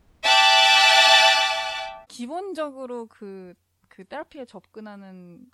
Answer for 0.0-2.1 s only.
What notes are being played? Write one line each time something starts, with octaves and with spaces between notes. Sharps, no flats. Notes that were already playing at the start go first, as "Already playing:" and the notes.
E5 G5 A5 D6 F#6